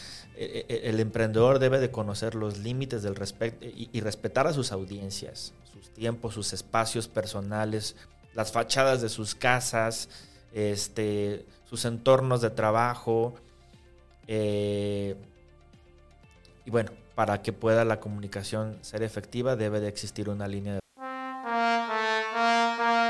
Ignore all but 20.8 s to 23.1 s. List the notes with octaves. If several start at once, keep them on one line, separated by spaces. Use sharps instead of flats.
C4
A#3
A3
A#3
A#3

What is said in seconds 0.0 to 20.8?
e, e, e, el emprendedor debe de conocer los límites del respeto y, respetar a sus audiencias, sus tiempos, sus espacios personales, las fachadas de sus casas, este, sus entornos de trabajo. Eh, y bueno, para que pueda la comunicación ser efectiva debe de existir una línea de